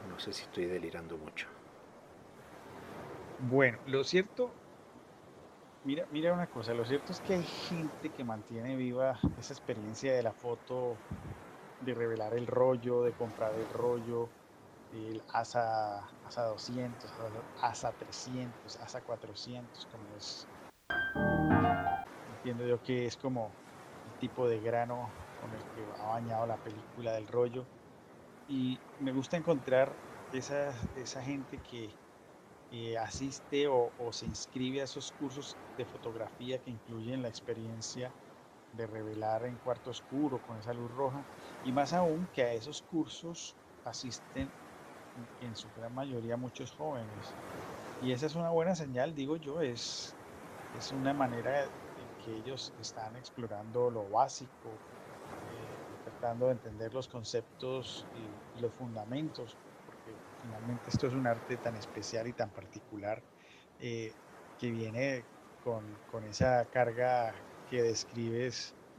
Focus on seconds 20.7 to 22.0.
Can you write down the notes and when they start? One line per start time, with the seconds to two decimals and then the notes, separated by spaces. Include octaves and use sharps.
20.90 G6
21.15 D#1
21.32 D#3
21.50 F#2
21.64 F5
21.86 G5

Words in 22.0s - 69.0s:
entiendo yo que es como tipo de grano con el que ha bañado la película del rollo. Y me gusta encontrar esa, esa gente que, eh, asiste o, se inscribe a esos cursos de fotografía que incluyen la experiencia de revelar en cuarto oscuro con esa luz roja y más aún que a esos cursos asisten en su gran mayoría muchos jóvenes y esa es una buena señal digo yo es, es una manera que ellos están explorando lo básico eh, tratando de entender los conceptos y los fundamentos finalmente esto es un arte tan especial y tan particular eh, que viene con, con, esa carga que describes